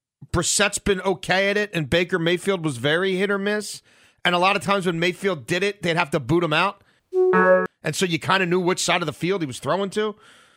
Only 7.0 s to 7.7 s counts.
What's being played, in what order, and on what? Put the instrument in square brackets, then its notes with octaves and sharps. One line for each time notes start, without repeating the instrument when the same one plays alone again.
[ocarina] F#4
[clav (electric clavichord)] F#3 [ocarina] A4
[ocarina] C#5